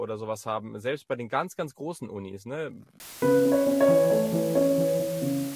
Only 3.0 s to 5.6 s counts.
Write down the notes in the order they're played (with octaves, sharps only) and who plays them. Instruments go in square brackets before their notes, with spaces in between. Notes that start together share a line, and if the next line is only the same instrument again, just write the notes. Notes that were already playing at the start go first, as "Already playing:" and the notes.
[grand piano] C#3 B4
C#4
C#5
C#4
C#5
E3
A3 C#5
E3
C#4 C#5
E3
E3
C#3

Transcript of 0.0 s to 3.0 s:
oder sowas haben. Selbst bei den ganz, ganz großen Unis, ne,